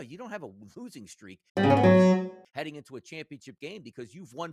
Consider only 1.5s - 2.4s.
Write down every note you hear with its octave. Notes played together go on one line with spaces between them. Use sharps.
G3
C#3
C#4
B3
F#3